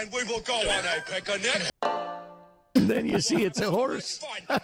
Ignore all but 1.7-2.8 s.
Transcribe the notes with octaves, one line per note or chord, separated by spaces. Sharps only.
F3 D4